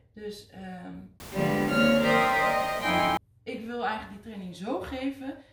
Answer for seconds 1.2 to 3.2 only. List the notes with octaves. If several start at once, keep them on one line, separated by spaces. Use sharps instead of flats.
D3 F3 G3 G#3 B3
D#2 C4 C#5 F6
A#4 C5 D5 E5 G5 D#6
D#5
F2 D#4 E4 G5 G#5 C6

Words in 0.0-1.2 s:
Dus ehm,